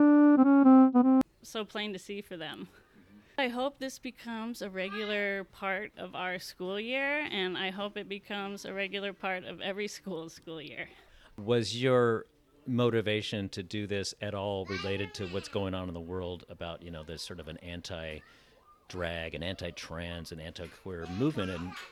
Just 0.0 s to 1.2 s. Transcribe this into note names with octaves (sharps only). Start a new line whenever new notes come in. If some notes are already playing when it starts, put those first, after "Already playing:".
Already playing: D4
C4
C#4
C4
B3
C4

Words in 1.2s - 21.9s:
so plain to see for them. I hope this becomes a regular part of our school year, and I hope it becomes a regular part of every school's school year. Was your motivation to do this at all related to what's going on in the world about, you know, this sort of an anti drag and anti trans and anti queer movement in